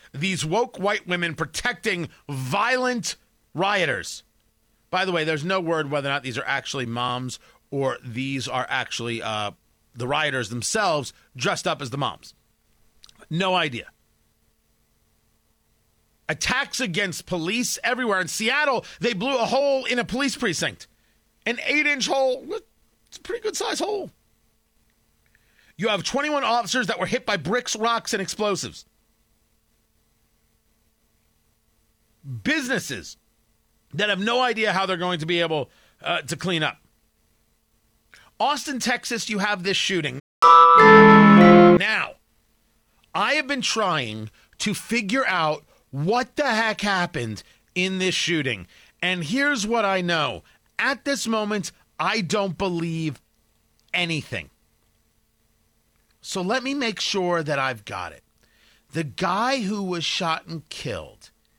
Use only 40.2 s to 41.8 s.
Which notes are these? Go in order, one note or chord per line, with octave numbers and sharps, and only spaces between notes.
B4 B5 D6 E6
E3 G#3 C#4 A4 B5 A6 C7
F4 C5 B6